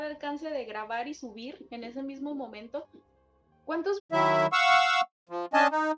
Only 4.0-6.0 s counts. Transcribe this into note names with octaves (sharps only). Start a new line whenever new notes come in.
D#3 F#3 E4 E5
F5 F#5 C#6 E6
F3
C#4 D4 D#5 G#5 A5
D#4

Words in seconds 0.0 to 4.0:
alcance de grabar y subir en ese mismo momento, ¿cuántos